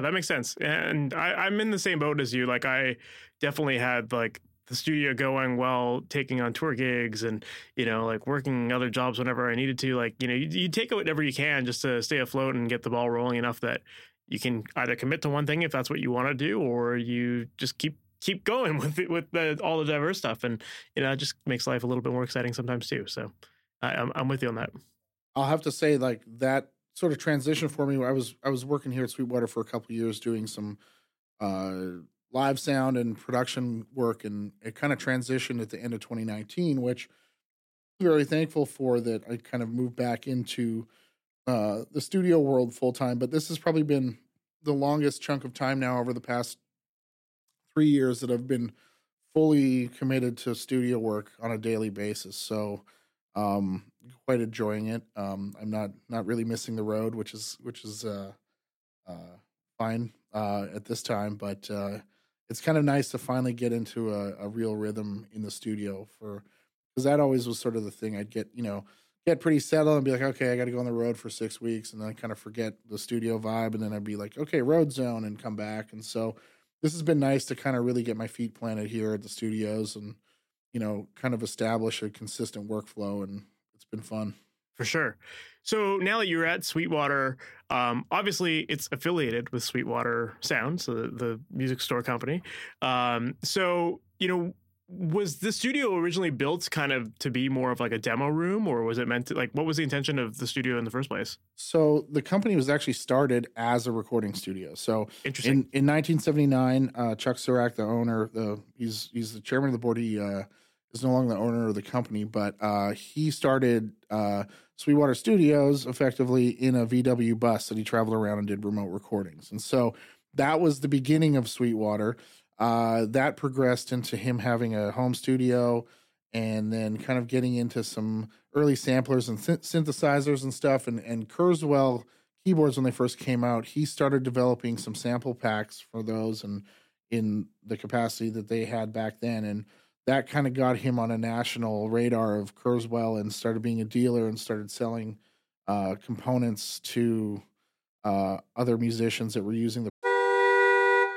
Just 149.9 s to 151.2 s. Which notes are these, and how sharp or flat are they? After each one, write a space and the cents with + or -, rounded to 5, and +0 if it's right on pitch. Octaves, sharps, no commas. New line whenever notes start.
G4 +0 B4 -30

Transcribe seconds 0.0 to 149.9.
that makes sense. And I, I'm in the same boat as you. Like I definitely had like the studio going while taking on tour gigs and you know like working other jobs whenever I needed to. Like you know you, you take whatever you can just to stay afloat and get the ball rolling enough that you can either commit to one thing if that's what you want to do, or you just keep keep going with it, with the, all the diverse stuff, and you know it just makes life a little bit more exciting sometimes too. So I, I'm I'm with you on that. I'll have to say like that sort of transition for me. I was I was working here at Sweetwater for a couple years doing some uh, live sound and production work, and it kind of transitioned at the end of 2019, which I'm very thankful for that. I kind of moved back into uh, the studio world full time, but this has probably been the longest chunk of time now over the past three years that I've been fully committed to studio work on a daily basis. So um, quite enjoying it. Um, I'm not not really missing the road, which is which is uh, uh, fine uh, at this time. But uh, it's kind of nice to finally get into a, a real rhythm in the studio for because that always was sort of the thing. I'd get you know get pretty settled and be like, okay, I got to go on the road for six weeks, and then I kind of forget the studio vibe, and then I'd be like, okay, road zone, and come back. And so this has been nice to kind of really get my feet planted here at the studios and you know, kind of establish a consistent workflow, and it's been fun. For sure. So now that you're at Sweetwater, um, obviously it's affiliated with Sweetwater Sound, so the, the music store company. Um, so you know, was the studio originally built kind of to be more of like a demo room or was it meant to like what was the intention of the studio in the first place so the company was actually started as a recording studio so interesting in, in 1979 uh, chuck Surack, the owner the he's he's the chairman of the board he uh, is no longer the owner of the company, but uh, he started uh, Sweetwater Studios effectively in a VW bus that he traveled around and did remote recordings. And so that was the beginning of Sweetwater. Uh, that progressed into him having a home studio and then kind of getting into some early samplers and th- synthesizers and stuff. And, and Kurzweil keyboards, when they first came out, he started developing some sample packs for those and in the capacity that they had back then. And that kind of got him on a national radar of Kurzweil and started being a dealer and started selling uh, components to uh, other musicians that were using the